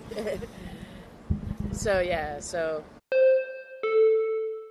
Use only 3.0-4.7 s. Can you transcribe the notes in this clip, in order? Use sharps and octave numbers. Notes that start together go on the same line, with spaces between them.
C5
A4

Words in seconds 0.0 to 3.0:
So yeah, so